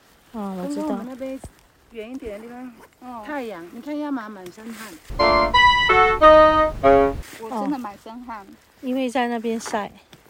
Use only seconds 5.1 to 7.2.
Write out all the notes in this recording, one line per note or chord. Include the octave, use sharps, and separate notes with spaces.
A3 A#3 D4 F4 F5 C6
B5
F#4 A4
D#4 D#5
C#3